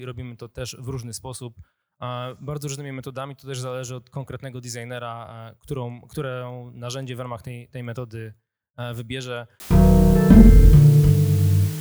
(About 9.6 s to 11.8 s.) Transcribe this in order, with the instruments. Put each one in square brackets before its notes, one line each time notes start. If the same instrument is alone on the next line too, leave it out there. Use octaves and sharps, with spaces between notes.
[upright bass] D#1 [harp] B1 D#3
[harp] A4
[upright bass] F1 C#4 [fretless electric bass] G3 A3 A#3 [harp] G6 C7
[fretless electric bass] A1 E2
[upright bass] A#2 [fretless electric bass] D3
[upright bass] G2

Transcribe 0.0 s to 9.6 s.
Robimy to też w różny sposób, bardzo różnymi metodami. To też zależy od konkretnego designera, którą, którą narzędzie w ramach tej, tej metody wybierze.